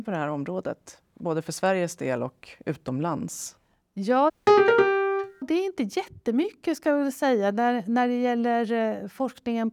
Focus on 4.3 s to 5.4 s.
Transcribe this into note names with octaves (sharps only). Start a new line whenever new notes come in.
G#4
G4
A#4
G4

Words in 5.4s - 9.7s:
det är inte jättemycket ska jag säga. När, när det gäller eh, forskningen